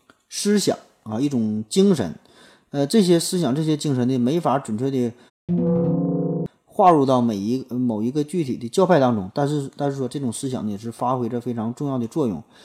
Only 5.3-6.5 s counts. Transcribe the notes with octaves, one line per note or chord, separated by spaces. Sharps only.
F3
B3
F3
C#3
D#3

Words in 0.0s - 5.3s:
思想啊，一种精神。呃，这些思想、这些精神呢，没法准确的